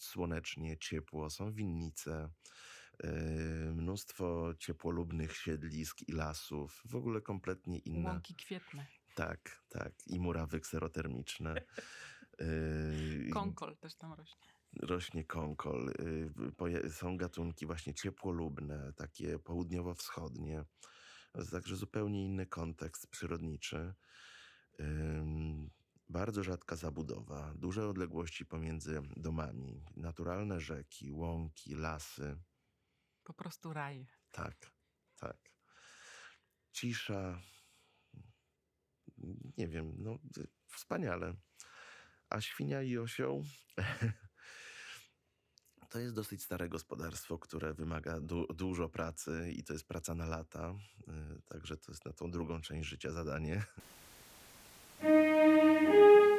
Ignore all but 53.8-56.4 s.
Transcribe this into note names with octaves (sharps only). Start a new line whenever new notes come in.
D#4
G#4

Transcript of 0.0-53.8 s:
słonecznie, ciepło, są winnice, y, mnóstwo ciepłolubnych siedlisk i lasów. W ogóle kompletnie inne. Łąki kwietne. Tak, tak. I murawy kserotermiczne. Y, Konkol też tam rośnie. Rośnie konkol. y, Są gatunki właśnie ciepłolubne, takie południowo-wschodnie. Także zupełnie inny kontekst przyrodniczy. Bardzo rzadka zabudowa, duże odległości pomiędzy domami, naturalne rzeki, łąki, lasy. Po prostu raj. Tak, tak. Cisza. Nie wiem, no wspaniale. A świnia i osioł to jest dosyć stare gospodarstwo, które wymaga du dużo pracy i to jest praca na lata. Y, Także to jest na tą drugą część życia zadanie,